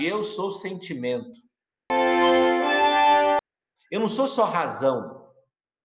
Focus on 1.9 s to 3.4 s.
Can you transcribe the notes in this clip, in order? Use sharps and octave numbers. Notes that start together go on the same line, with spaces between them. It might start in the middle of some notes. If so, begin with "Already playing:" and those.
Already playing: C4 F4 A4
C6
D4 G4 A5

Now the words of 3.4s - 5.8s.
Eu não sou só razão.